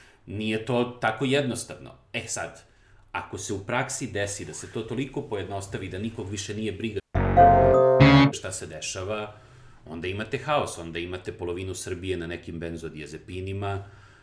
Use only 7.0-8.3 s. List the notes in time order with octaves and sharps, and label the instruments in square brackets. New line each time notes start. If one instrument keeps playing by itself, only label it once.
[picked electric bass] F#1 [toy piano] E5
[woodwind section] C3 [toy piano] A4 C#5 F5
[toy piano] D#6
[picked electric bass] D2 [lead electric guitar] C#3